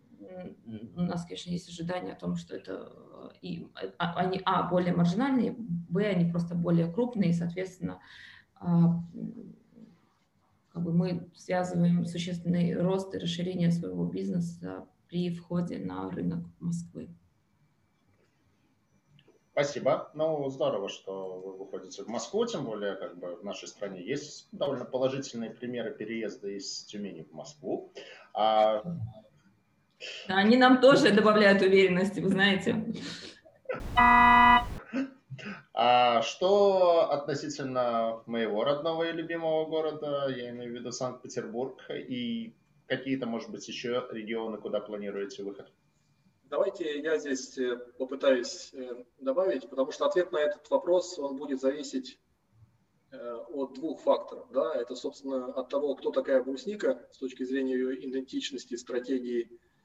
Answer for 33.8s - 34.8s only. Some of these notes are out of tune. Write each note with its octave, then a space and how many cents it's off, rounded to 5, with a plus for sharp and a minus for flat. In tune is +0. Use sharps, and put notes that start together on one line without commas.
A#3 +45 B5 +0 D#6 +10